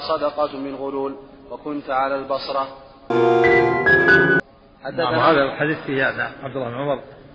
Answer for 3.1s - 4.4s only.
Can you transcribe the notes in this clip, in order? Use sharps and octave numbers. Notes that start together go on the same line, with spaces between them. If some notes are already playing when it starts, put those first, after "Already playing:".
Already playing: B2 A#3 F4
B6
F2 C#3 F3 G#6
F#6